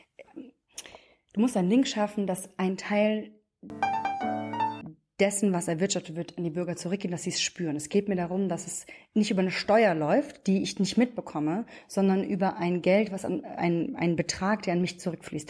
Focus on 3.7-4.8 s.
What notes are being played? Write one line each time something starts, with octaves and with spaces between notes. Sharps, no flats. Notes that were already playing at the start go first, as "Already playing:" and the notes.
Already playing: G2 D3 A3
G5
A5
G5
A2 A3 D4 F#5
A#5
A5